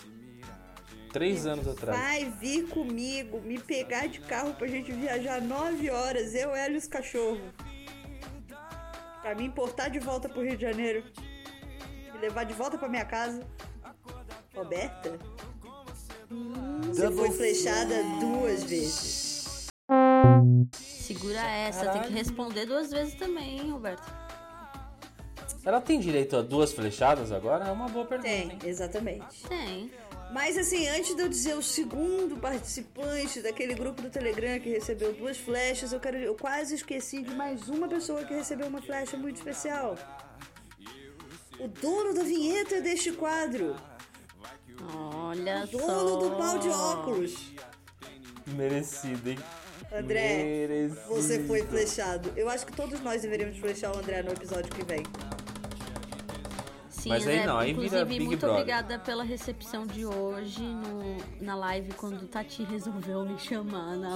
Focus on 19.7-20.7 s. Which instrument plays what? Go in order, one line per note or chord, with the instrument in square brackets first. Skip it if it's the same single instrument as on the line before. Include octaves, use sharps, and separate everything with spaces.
[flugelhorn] C4
[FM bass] B2